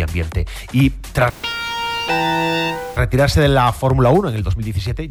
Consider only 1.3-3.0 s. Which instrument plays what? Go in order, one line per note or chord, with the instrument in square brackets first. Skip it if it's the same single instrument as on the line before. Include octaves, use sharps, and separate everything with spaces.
[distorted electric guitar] A#4
[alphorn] E3 [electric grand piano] B4 G5 [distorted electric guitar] A5 [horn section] A#5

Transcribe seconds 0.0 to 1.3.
ambiente. Y tras